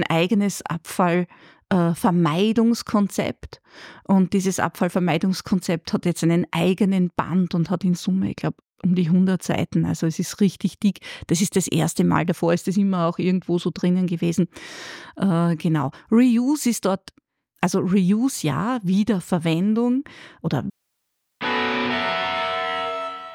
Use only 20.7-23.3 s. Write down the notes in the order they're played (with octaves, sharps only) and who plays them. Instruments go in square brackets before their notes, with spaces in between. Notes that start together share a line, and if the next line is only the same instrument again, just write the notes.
[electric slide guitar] B3 C#4 F#4 [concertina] A4 B4
[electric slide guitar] A#4 F#5 [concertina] E5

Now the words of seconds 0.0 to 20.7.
eigenes Abfallvermeidungskonzept. Und dieses Abfallvermeidungskonzept hat jetzt einen eigenen Band und hat in Summe, ich glaube, um die 100 Seiten. Also es ist richtig dick. Das ist das erste Mal. Davor ist das immer auch irgendwo so drinnen gewesen. Äh, genau. Reuse ist dort also Reuse ja, Wiederverwendung oder